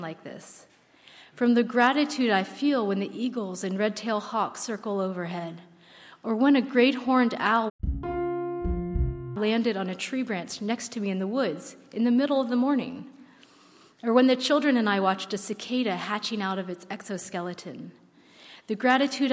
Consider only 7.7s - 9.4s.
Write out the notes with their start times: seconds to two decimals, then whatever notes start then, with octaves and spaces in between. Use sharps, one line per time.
7.83 C#3
8.03 F4
8.64 F3
8.95 C3